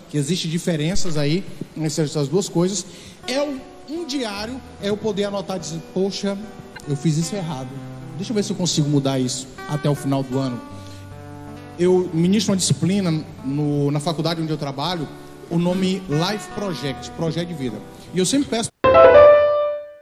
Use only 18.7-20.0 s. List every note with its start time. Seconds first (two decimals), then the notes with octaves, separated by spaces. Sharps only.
18.84 C5
18.94 E5
19.04 B4
19.14 D5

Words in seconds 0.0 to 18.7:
que existe diferenças aí nessas duas coisas, é um, um diário, é eu poder anotar e dizer, poxa, eu fiz isso errado, deixa eu ver se eu consigo mudar isso até o final do ano, eu ministro uma disciplina no- na faculdade onde eu trabalho, o nome Life Project, Projeto de Vida. E eu sempre peço